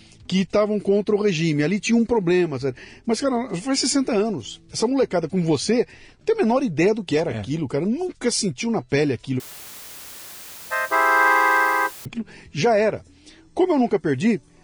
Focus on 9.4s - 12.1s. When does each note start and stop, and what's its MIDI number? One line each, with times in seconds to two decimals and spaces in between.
10.71 10.85 72
10.71 10.85 75
10.71 10.85 76
10.71 10.85 81
10.91 11.86 64
10.91 11.86 67
10.91 11.86 68
10.91 11.86 72
10.91 11.86 76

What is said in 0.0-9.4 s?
que estavam contra o regime. Ali tinha um problema. sabe? Mas, cara, faz 60 anos. Essa molecada com você não tem a menor ideia do que era aquilo, cara. Nunca sentiu na pele aquilo.